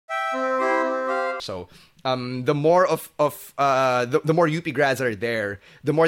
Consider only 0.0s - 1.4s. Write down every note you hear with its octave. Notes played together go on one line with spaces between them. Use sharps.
E5 G5
C4
E4 G4 C5
C4
G4 C5 F5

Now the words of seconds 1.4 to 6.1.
So um, the more of of uh, the, the more UP grads are there, the more